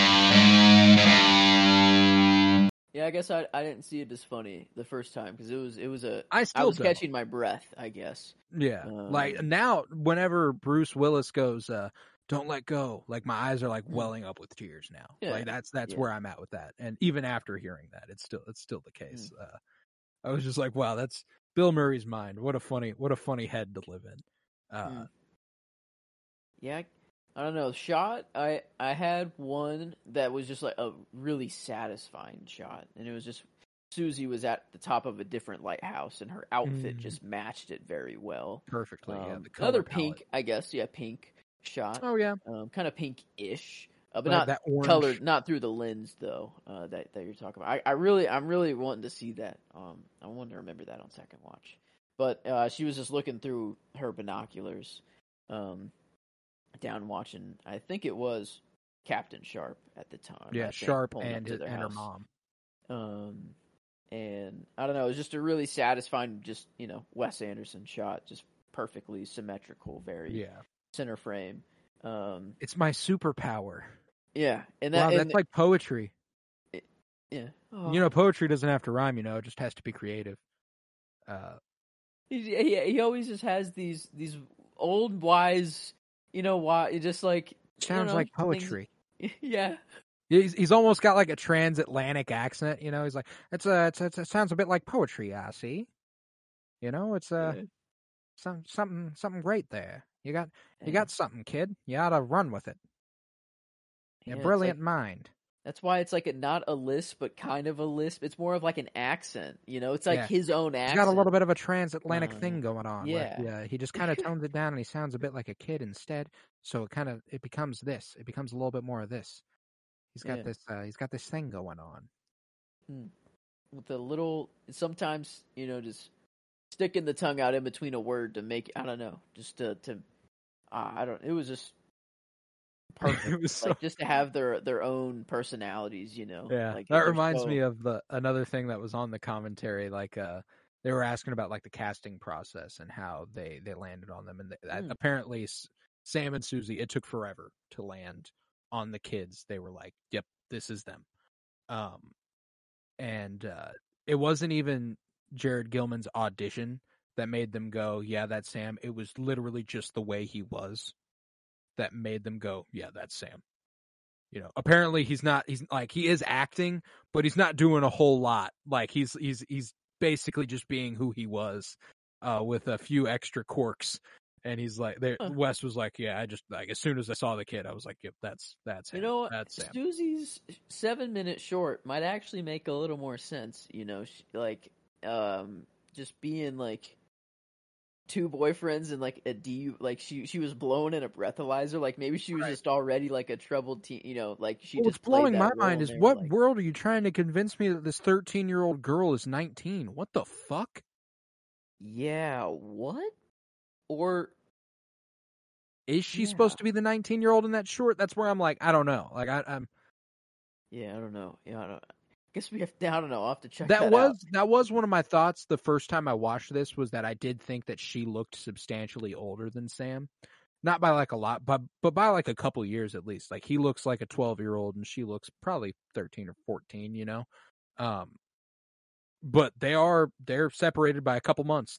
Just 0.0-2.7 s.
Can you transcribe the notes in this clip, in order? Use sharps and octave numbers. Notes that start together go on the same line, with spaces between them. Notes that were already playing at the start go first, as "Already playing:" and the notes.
Already playing: G2
G#2
G#2
G2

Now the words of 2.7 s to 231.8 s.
Yeah, I guess I I didn't see it as funny the first time because it was it was a I I still was don't. catching my breath, I guess. Yeah. Um, like now whenever Bruce Willis goes uh don't let go, like my eyes are like Mm. welling up with tears now. Yeah, Like that's that's yeah. where I'm at with that. And even after hearing that, it's still it's still the case. Uh I was just like, wow, that's Bill Murray's mind. What a funny what a funny head to live in. Uh Mm. Yeah, I, don't know. Shot, I I had one that was just like a really satisfying shot, and it was just Suzy was at the top of a different lighthouse, and her outfit Mm. just matched it very well. perfectly. yeah, Um, the color another palette. pink, I guess. Yeah, pink shot. Oh yeah. Um, kind of pink-ish, uh, but not that colored, not through the lens though. Uh, that that you're talking about. I, I really, I'm really wanting to see that. Um, I want to remember that on second watch. But uh, she was just looking through her binoculars, um, down watching. I think it was Captain Sharp at the time. Yeah, Sharp and his, and her mom. Um, and I don't know, it was just a really satisfying, just you know, Wes Anderson shot, just perfectly symmetrical, very Yeah. center frame. Um, It's my superpower. yeah, and that wow, and that's like poetry. yeah, You know, poetry doesn't have to rhyme. You know, it just has to be creative. Uh, he, he he always just has these these old wise, you know, why It just like sounds know, like things- poetry. Yeah, He's he's almost got like a transatlantic accent. You know, he's like it's a it's, it's, it sounds a bit like poetry. I see. You know, it's uh Yeah. some something something great there. You got you Yeah. got something, kid. You ought to run with it. Yeah, A brilliant like- mind. That's why it's like a, not a lisp, but kind of a lisp. It's more of like an accent. You know, it's like Yeah. his own accent. He's got a little bit of a transatlantic Uh, thing going on. where yeah. he, just kind of tones it down, and he sounds a bit like a kid instead. So it kind of it becomes this. It becomes a little bit more of this. He's got Yeah. this. Uh, he's got this thing going on. with a little sometimes you know just sticking the tongue out in between a word to make I don't know just to to uh, I don't it was just perfect so like just to have their their own personalities you know Yeah, like that reminds so- me of the another thing that was on the commentary. Like, uh, they were asking about like the casting process and how they they landed on them, and they, Hmm. apparently Sam and Suzy, it took forever to land on the kids. They were like, "Yep, this is them," um, and uh, it wasn't even Jared Gilman's audition that made them go, "Yeah, that's Sam." It was literally just the way he was that made them go, "Yeah, that's Sam." you know apparently he's not he's like he is acting but he's not doing a whole lot like he's he's he's basically just being who he was uh with a few extra quirks And he's like, there, Huh. Wes was like, yeah, I just like as soon as I saw the kid, I was like, yep, that's that's him. You know? That's Sam. Suzy's seven minute short might actually make a little more sense. You know, she, like um, just being like two boyfriends and like a D. Like she she was blown in a breathalyzer. Like maybe she was Right. just already like a troubled teen. You know, like she What's just played blowing that my role mind is they what like, world are you trying to convince me that this 13 year old girl is 19? What the fuck? Yeah, what? Or Is she Yeah. supposed to be the 19 year old in that short? That's where I'm like, I don't know. Like I, I'm yeah, I don't know. Yeah, I don't. I guess we have. I don't know. I'll have to check that, that, was out. that was one of my thoughts the first time I watched this was that I did think that she looked substantially older than Sam. Not by like a lot, but but by like a couple years at least. Like he looks like a 12 year old and she looks probably 13 or 14, you know. Um but they are they're separated by a couple months.